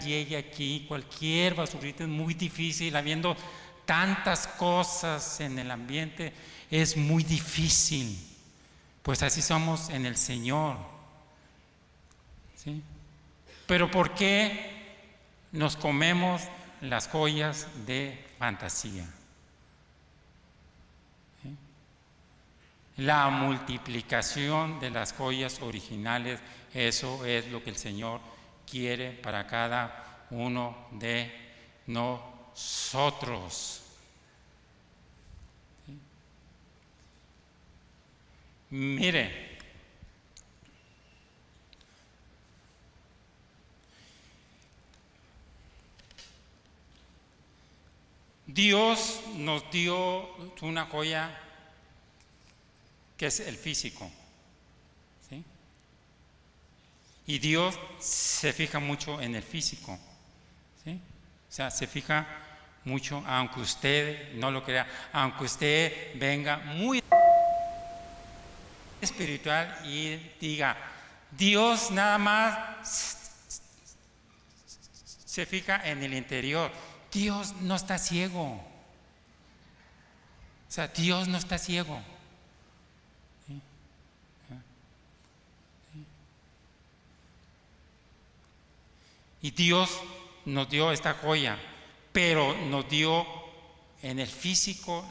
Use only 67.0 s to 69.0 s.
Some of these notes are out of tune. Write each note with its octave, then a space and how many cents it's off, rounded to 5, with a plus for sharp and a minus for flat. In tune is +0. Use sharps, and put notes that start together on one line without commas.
F5 -30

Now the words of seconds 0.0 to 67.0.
llegue aquí, cualquier basurita es muy difícil, habiendo tantas cosas en el ambiente, es muy difícil. Pues así somos en el Señor. ¿Sí? Pero ¿por qué nos comemos las joyas de fantasía? La multiplicación de las joyas originales eso es lo que el Señor quiere para cada uno de nosotros. Mire, Dios nos dio una joya que es el físico. Y Dios se fija mucho en el físico. ¿sí? O sea, se fija mucho, aunque usted no lo crea, aunque usted venga muy